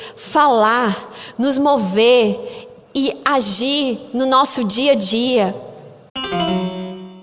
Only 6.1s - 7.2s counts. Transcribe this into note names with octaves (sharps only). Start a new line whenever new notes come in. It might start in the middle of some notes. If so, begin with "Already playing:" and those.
C4
G4
F3
E4
F#3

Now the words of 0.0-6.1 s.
falar, nos mover e agir no nosso dia a dia.